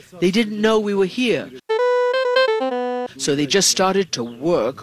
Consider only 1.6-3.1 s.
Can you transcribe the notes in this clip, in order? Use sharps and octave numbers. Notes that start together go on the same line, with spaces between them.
A4
B4
C5
B4
C5
A4
C4
B3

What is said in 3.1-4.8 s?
So they just started to work